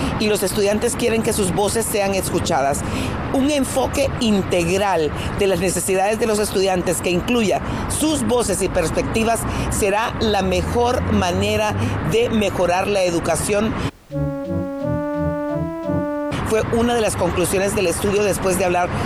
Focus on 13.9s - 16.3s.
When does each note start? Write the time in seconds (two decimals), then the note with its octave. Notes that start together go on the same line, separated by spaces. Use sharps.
14.12 D2 D3 C#4
14.47 F#2 E3 C#4
14.81 E2 B2 D4
15.15 E2 D3
15.50 E2 D3 E4
15.85 F#2 C#3 E3 D4